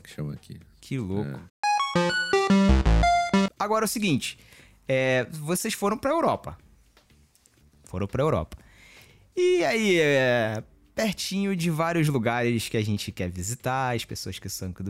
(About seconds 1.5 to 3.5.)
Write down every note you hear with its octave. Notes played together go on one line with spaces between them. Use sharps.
G#5
C#6
F3
F#6
G4
G3
C2
A1
F5
G3